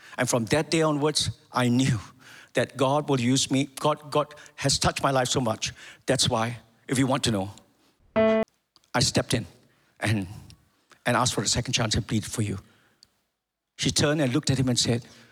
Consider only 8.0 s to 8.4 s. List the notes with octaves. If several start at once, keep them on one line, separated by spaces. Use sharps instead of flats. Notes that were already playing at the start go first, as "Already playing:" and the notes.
A3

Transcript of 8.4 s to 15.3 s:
I stepped in and, and asked for a second chance and pleaded for you. She turned and looked at him and said,